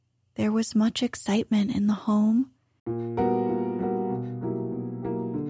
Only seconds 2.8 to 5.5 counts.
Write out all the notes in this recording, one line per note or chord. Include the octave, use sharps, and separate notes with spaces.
A#2
G3 B3 F#4 A#4
A#2
G3 B3 F#4 A#4
B2
F#3 A#3 E4 G4
B2
F#3 A#3 E4 G4
D3